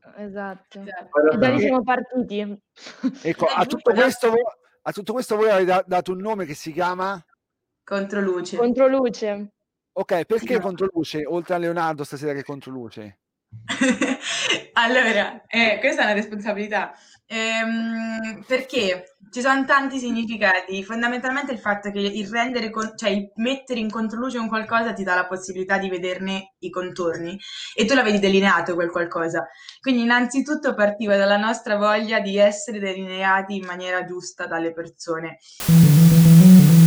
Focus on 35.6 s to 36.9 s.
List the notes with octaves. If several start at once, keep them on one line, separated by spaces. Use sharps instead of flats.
E3
D3
E3
E3
E3
F#3
D3
E3